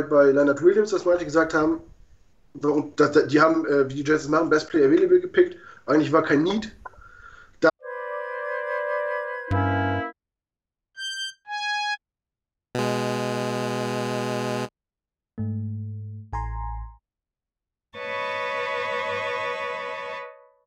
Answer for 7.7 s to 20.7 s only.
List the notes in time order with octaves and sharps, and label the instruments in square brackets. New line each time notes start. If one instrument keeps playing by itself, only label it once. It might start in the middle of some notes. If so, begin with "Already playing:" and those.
[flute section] B4 C5 G#6 [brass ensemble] D5
[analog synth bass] G2 [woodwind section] A#3 C#4 E4
[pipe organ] G6
G#5
[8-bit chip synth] B2 G#3
[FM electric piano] G#2 A3
A1 G#5 A#5 C6
[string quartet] B4 C#5 D#5 A5 B5 C#6